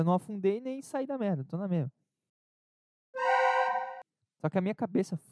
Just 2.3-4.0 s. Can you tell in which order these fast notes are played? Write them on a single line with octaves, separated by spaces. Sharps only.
C5 A#5 B5 F#5 G5